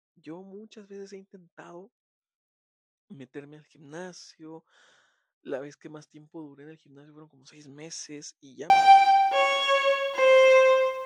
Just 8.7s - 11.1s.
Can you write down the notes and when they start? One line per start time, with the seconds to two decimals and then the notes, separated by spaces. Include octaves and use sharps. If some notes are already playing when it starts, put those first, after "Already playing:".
Already playing: G5
9.32 C#5
10.15 C5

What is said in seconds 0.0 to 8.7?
yo muchas veces he intentado meterme al gimnasio. La vez que más tiempo duré en el gimnasio fueron como seis meses y ya